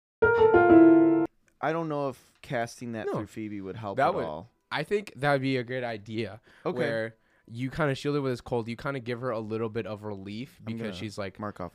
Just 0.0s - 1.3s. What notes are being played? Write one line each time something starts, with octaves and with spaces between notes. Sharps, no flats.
A#4
A4
F4
E4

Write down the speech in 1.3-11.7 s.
I don't know if casting that No. through Phoebe would help That at would all. I think that would be a good idea. Okay. Where you kind of shield her with this cold. You kind of give her a little bit of relief because she's like mark off